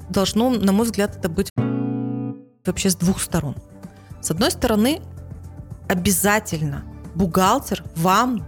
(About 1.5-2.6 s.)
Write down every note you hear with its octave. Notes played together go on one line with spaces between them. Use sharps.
B2 A3 B3 C#4